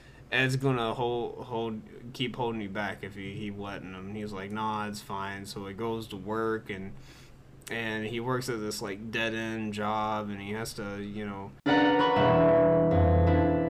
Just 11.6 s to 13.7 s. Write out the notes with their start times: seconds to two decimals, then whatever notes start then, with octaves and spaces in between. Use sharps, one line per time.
11.66 D4 A#4 B4 D5 F#5 A#5
11.99 B4 B5 C#6
12.16 E1 G3 E5
12.91 F2
13.27 D4 E4